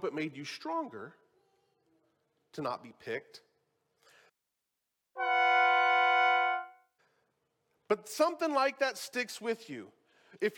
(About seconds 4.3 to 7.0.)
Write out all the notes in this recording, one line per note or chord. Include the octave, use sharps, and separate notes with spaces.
F4 B4 F#5